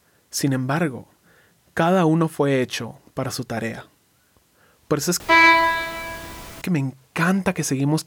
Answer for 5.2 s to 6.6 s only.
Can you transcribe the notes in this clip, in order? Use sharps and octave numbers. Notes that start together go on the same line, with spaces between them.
E4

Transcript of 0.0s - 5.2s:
Sin embargo, cada uno fue hecho para su tarea. Por eso es